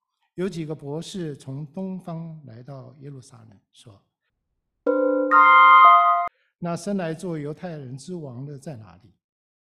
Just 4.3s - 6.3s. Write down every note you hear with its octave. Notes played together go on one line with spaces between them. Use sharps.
D4 B4 C5
A#5 C6 D#6 F6 A#6
F5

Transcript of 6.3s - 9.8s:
：“那生来做犹太人之王的在哪里？